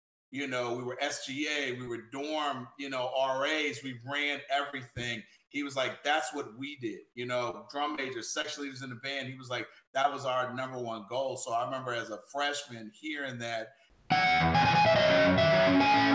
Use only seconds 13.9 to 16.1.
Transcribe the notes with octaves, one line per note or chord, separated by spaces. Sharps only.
E3 F#5
E2
E2
C3 G#5
G#5
E3
G#5
E2 E5
F#3 D#5
C#4
F#2
D#3 E5
F#3
C#4
A3 G#5
C#4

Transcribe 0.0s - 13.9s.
You know, we were SGA, we were dorm, you know, RAs, we ran everything. He was like, that's what we did, you know, drum majors, section leaders in the band. He was like, that was our number one goal. So I remember as a freshman hearing that